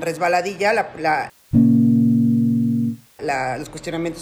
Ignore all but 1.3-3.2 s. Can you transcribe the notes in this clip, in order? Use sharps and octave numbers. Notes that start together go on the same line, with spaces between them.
A#2 C#3 A#3 C#4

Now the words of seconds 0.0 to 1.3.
resbaladilla la- la-